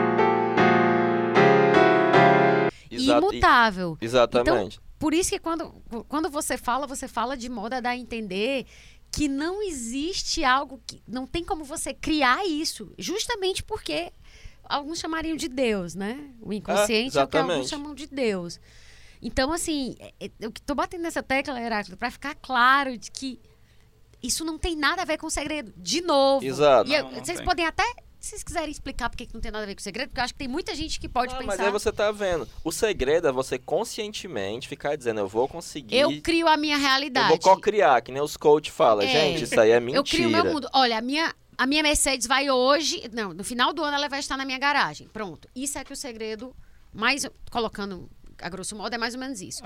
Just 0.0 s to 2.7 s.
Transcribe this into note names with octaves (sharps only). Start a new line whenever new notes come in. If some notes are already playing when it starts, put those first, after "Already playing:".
Already playing: A#2 F3 G#3 F#4 G#4
G4 A4
A#2 F3 G#3 F#4 G#4
C#3 F3 G#3 F4 G4
E4 F#4
C#3 F3 G#3 F4 G4